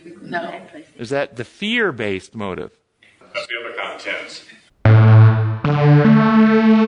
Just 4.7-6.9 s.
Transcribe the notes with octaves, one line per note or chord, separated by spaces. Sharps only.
A2
D3
A3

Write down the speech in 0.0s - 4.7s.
No. Is that the fear based motive? That's the other kind of tense.